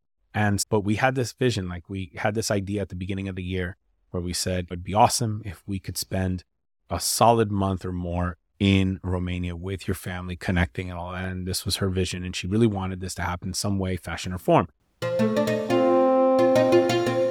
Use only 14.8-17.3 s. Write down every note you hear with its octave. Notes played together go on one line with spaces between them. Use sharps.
F3
A3
D4
D#4
C4 F4
F4
D#4
F4
F4
C4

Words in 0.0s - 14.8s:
And, but we had this vision, like we had this idea at the beginning of the year where we said it'd be awesome if we could spend a solid month or more in Romania with your family, connecting and all that. And this was her vision. And she really wanted this to happen some way, fashion, or form.